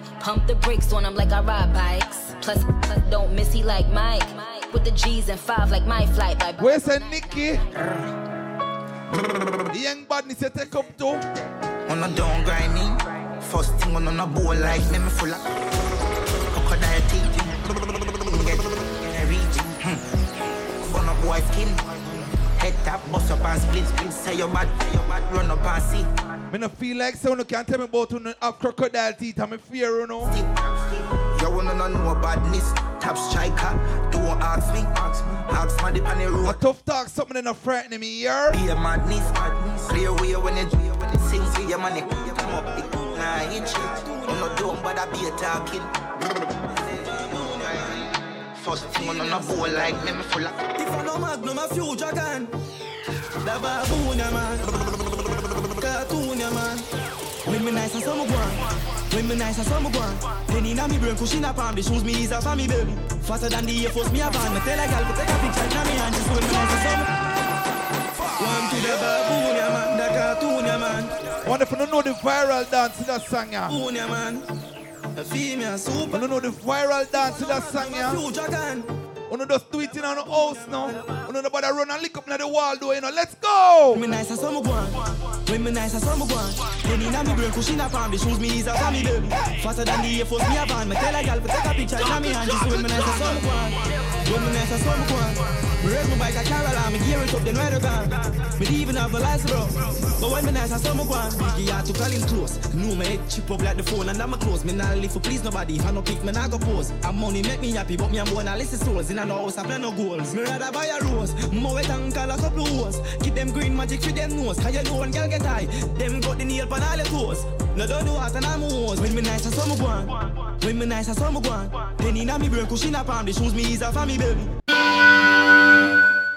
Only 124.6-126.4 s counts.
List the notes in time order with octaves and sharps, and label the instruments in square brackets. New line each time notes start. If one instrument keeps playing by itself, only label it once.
[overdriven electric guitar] D4 B4 [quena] F#6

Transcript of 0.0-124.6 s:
Pump the brakes on them like I ride bikes. Plus, plus don't miss, he like Mike. With the G's and five like my flight. By Where's the Nicky? The young badness you take up to. On a down grind me. First thing on a bowl like me, me full of crocodile teeth. Boy skin. Head tap, bust up and split, split. Say your bad, say your bad, run up and see. Me no feel like someone can't tell me about who no have crocodile teeth and me fear, you know. You wanna know badness? Top striker. Don't ask me, ask me. Ask the on the road. A tough talk, something that not frightening me here. Be a madness, madness. Clear way when you when you sing for your money. Come up, it nah inch. I'm not dumb, but I be a talking. First thing on a bowl like me, me full of. If I no magnum, a future gun. The baboon, yeah, man. Cartoon, yeah, man. When me nice and some go on. When me nice and some go on. Penny na me brain, cushion up on the shoes me is a for me baby. Faster than the Air Force me a van. Me tell a gal to take a picture na me and just when me nice and some. One to the baboon, yeah, man. The cartoon, yeah, man. Wonder if know the viral dance to that song, yeah. Baboon, yeah, man. A female super. You know the viral dance to that song, yeah. Future gun. You know just tweeting on the house now. You know nobody run and lick up na the wall though, you know. Let's go! Me nice and some go on. When me nice and some go on. Then inna me brain cushion up on the shoes me is a me baby. Faster than the Air Force me a van. Me tell a gal to take a picture inna me hand just when me nice and some go on. When me nice and some go on. Me raise my bike a Caroline, me gear it up then ride gone. Me even have a license bro. But when me nice and some go on. Biggie had to call him close. Know me head chip up like the phone and I'm a close. Me nah live for please nobody. If I no pick me nah go pose. And money make me happy but me and born a list of souls. In a no house I play no goals. Me rather buy a rose. More wet and call a couple hoes. Give them green magic for them nose. Cause you know one girl get high. Them got the nail pan all the toes. No don't do what and I'm hose. When me nice and some go on. When me nice and some go on. Then inna me brain cushion up on the shoes me is a me baby.